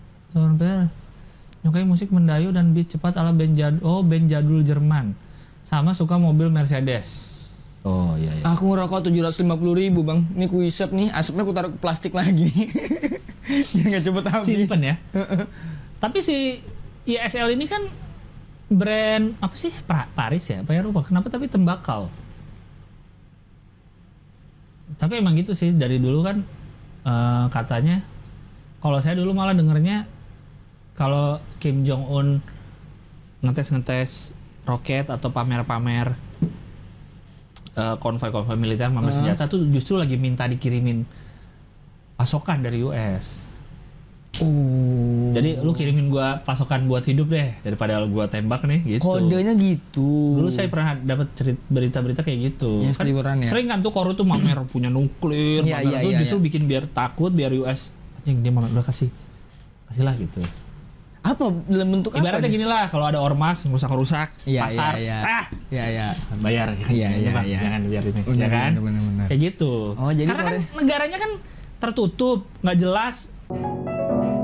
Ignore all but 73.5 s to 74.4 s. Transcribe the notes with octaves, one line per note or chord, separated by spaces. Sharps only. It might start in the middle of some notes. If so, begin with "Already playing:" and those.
Already playing: F#1 E2 B2 F#3
G#5
E5
C#5
C#2 B2 G#3 B3 D5
E5